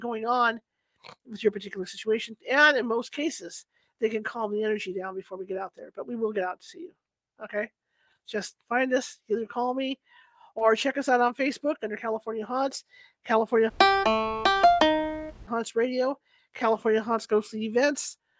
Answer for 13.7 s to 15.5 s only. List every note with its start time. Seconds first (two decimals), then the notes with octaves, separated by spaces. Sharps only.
13.80 G4
14.06 A3
14.45 G4
14.63 F5
14.81 D#4